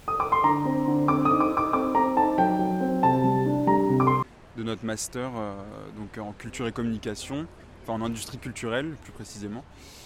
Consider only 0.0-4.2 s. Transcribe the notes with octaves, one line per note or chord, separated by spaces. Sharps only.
D#6
D6
C6
D3 A#5
C4
D3
C4 D6
D#6
D#4
D6
D#4
D6
C4 D6
C4 A#5
D#4 A5
F#3 G5
F#3
C4
C3 A5
G3
D4
G3 A#5
C3
D6
C6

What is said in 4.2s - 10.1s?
de notre master donc en culture et communication, enfin en industrie culturelle plus précisément.